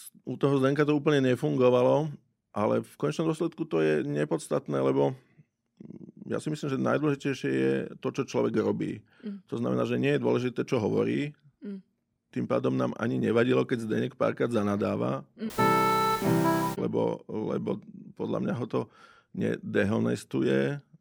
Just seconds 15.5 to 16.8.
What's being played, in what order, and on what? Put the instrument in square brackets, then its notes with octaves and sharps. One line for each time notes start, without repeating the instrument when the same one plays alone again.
[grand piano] C3 E3 G3 [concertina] A4
[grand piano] C3 E3 G3
[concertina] E4